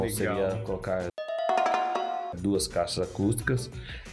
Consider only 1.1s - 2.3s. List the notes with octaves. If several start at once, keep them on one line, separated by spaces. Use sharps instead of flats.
D#5
E5
F5
F#4 F#5
F4
E4
F4 F#5
F#4 F5